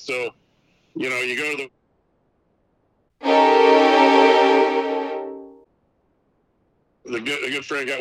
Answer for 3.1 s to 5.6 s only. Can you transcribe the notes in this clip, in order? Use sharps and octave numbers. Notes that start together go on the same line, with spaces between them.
C#4 D#4 G4 A4 A#4